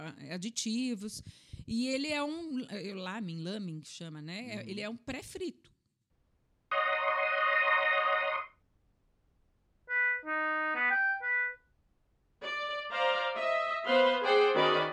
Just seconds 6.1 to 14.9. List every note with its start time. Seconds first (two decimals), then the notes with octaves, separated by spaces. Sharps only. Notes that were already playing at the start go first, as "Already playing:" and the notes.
6.71 C#5 D#5 F#5 A#5 C6 D#6
9.89 B4
10.25 D#4
10.75 B3
10.91 G5
11.22 B4
12.44 D5
12.91 C5 D5 F5 A#5
13.36 D#5 E5
13.85 B3 B4 C5 F5 C6
14.22 G#4 C5 D5 F#5 G5
14.54 D#3 C#4 F#4 D5 D#5 B5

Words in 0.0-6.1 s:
né? aditivos. E ele é um lamin, lamin que chama, né? Uhum. Ele é um pré-frito.